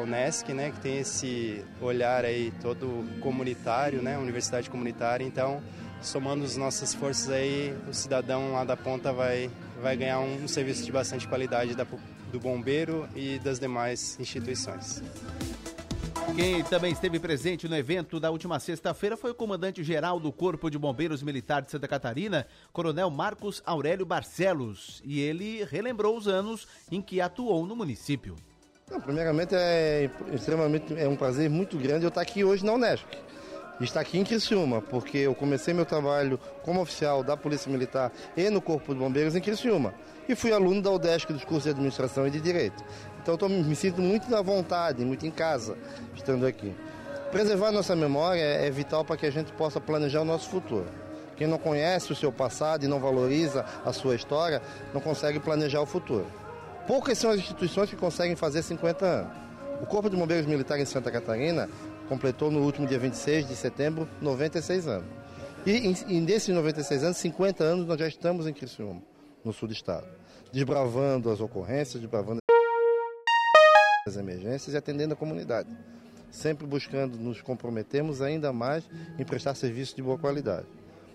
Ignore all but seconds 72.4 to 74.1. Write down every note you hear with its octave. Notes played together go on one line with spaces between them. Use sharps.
A#4
A#5
D#5
G#5